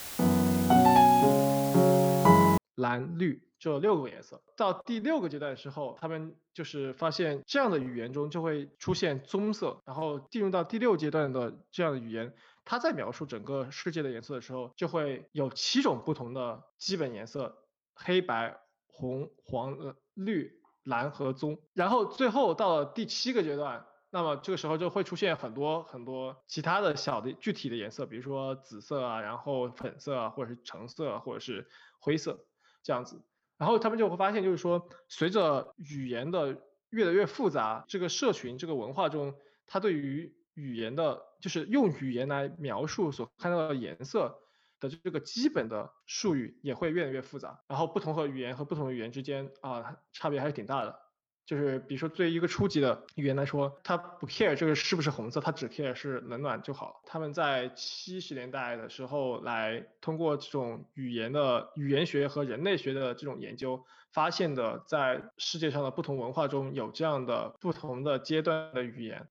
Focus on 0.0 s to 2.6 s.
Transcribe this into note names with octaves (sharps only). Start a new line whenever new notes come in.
F#2 E3 B3
B2 F#3 C#4 F#5
A5
G#5
C#3 G#3 C#4
C#3 F#3 C#4
F#2 E3 G#3 B5